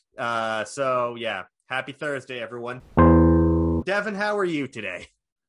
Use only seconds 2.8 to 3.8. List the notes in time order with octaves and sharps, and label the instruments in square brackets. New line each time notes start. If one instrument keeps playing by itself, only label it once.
[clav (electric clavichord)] E2 C5